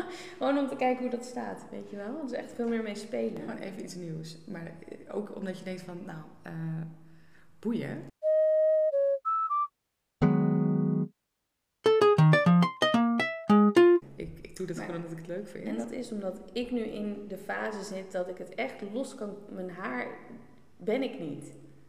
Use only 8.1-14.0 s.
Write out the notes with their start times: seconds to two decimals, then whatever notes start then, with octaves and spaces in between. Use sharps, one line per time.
8.23 D#5
8.92 C#5
9.26 E6
9.50 D6
10.22 D#3 F#3 G#3 B3
11.86 A4
12.02 G#4
12.18 D#3
12.33 D5
12.46 F3
12.62 C6
12.82 D#5
12.94 A#3
13.20 E5
13.49 G#3
13.76 F4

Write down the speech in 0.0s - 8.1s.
gewoon om te kijken hoe dat staat, weet je wel. Dus echt veel meer mee spelen. Gewoon even iets nieuws. Maar ook omdat je denkt van, nou, uh, boeien.